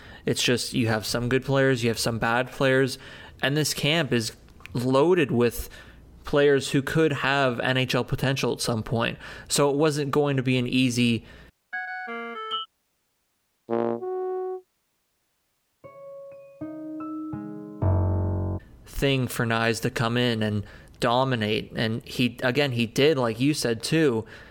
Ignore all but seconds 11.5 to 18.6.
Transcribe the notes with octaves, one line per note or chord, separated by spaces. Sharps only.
F#5 G#6
F#5
A#3
A4
E6 F#7 G7
A#2
F#4
C#5
D#7
D#4
E6
G#3
F#1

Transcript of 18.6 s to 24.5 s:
thing for Knies to come in and dominate. And he again he did, like you said too.